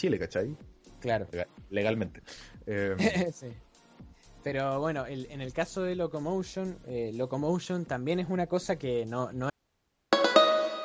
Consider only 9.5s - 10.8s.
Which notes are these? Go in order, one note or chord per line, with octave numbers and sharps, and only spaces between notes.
C#5
B4
D#5